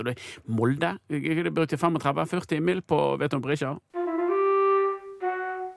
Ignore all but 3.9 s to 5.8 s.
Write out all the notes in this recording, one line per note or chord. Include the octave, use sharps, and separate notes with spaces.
F4
E4
F4
G4
F#4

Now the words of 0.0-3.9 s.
Og det, Molde jeg- jeg brukte 35-40 mil på vet om Brisja,